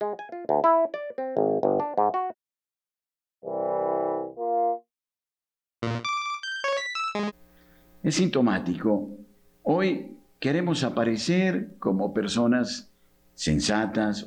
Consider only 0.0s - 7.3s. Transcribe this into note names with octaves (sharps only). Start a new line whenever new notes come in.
G#3
G#5
F4
D2
E4
D5
C4
G#1
G1
D4
G#2
F#4
C2 E3 G3
A#3 F4
A#2
D6
G6
C#5
B6
E6
G#3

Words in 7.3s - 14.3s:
Es sintomático. Hoy queremos aparecer como personas sensatas,